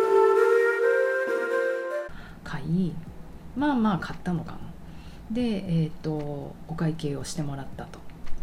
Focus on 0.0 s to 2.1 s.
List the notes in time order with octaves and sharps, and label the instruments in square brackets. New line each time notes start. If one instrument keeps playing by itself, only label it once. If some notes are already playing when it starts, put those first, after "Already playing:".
Already playing: [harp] F4 G4 [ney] A4
[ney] A#4
C5
[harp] F4 [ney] A#4
[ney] C5
D5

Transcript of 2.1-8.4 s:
買いまあまあ買ったのかな。で、えーと、お会計をしてもらったと。